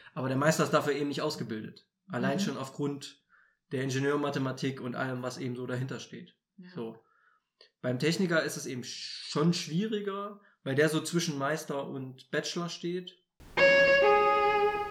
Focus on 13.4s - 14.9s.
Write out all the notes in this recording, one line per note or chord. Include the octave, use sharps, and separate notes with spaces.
C#5
G#4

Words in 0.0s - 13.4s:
aber der Meister ist dafür eben nicht ausgebildet. Allein mhm. schon aufgrund der Ingenieurmathematik und allem, was eben so dahinter steht. Ja. So. Beim Techniker ist es eben schon schwieriger, weil der so zwischen Meister und Bachelor steht.